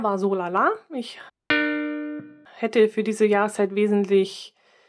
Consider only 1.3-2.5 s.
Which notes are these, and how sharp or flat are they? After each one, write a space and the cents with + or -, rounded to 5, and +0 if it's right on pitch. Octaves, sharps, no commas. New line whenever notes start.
D4 +30 A#4 +0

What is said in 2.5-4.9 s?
hätte für diese Jahreszeit wesentlich